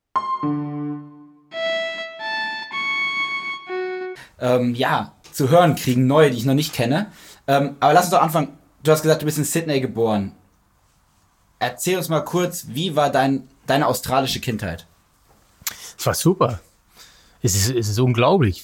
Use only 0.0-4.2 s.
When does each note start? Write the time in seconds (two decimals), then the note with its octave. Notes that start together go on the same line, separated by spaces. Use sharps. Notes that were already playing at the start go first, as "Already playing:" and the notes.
0.16 C6
0.43 D3
1.54 E5
2.21 A5
2.73 C#6
3.68 F#4